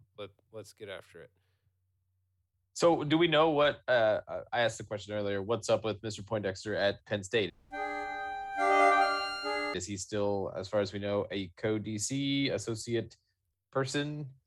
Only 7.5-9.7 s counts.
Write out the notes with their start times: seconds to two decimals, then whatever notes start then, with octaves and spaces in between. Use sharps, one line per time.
7.72 D4 G#4 G5
8.58 D4 G4 F5
8.69 D#5
8.79 F5
8.91 G5
9.00 F6
9.44 D4 G#4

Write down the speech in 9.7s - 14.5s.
Is he still, as far as we know, a co-DC associate person?